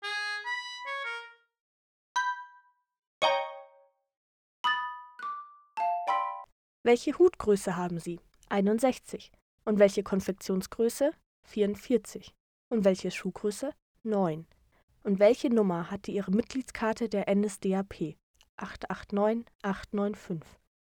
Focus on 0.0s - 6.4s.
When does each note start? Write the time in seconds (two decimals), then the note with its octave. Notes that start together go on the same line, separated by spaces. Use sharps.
0.03 G#4
0.45 B5
0.86 C#5
1.05 A#4
2.16 B5 G6
3.22 C#5 D#5 G5 A#5
4.64 B5 D#6 F#6 A6
5.19 D6 F#6
5.77 F5 A5
6.07 D5 G5 B5 C6 E6 B6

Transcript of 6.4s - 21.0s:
Welche Hutgröße haben Sie? 61. Und welche Konfektionsgröße? 44. Und welche Schuhgröße? 9. Und welche Nummer hatte ihre Mitgliedskarte der NSDAP? 889895.